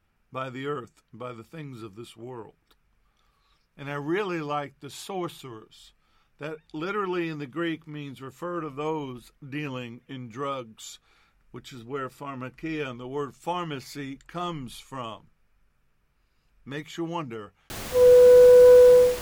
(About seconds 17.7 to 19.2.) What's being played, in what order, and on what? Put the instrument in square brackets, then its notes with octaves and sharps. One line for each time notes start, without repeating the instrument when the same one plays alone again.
[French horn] B4